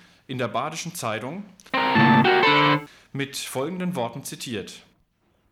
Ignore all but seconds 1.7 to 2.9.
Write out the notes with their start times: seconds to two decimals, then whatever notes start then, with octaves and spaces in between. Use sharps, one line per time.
1.74 C4 A#4
1.95 A2 C#3 A#3 A5
2.25 F#4 G4 A#4
2.43 D3 A4 C5 B5